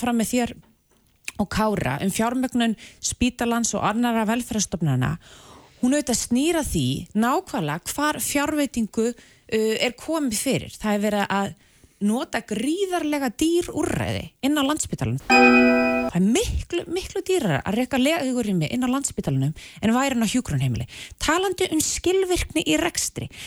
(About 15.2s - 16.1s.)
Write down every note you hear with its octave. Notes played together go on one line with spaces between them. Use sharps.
B3 E4 F#4 B4 E5 G5 D#7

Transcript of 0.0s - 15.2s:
fram með þér og kára um fjármögnun spítalands og annara velferðarstofnana hún auðvitað snýra því nákvæmlega hvar fjárveitingu uh, er komið fyrir. Það er verið að nota gríðarlega dýr úrræði inn á landsbytalanum.